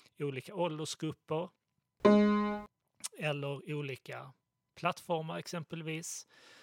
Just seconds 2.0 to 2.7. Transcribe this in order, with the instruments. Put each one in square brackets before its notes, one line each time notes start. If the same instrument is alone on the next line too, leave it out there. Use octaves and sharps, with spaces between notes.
[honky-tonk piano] G#3